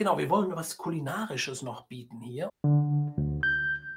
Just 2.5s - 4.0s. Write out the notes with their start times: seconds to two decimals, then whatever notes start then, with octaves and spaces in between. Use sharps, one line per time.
2.64 D3
3.18 D2
3.43 G6